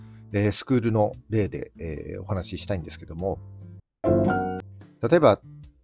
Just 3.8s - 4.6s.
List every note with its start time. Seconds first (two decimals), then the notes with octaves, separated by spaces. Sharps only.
4.04 G1 E3 F4 C5 E5
4.26 F#2 F#5 F6